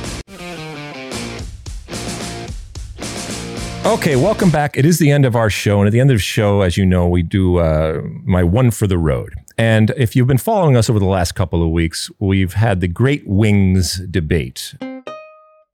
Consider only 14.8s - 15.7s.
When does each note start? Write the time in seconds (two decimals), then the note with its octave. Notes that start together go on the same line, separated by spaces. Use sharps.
14.82 C4
15.07 D#5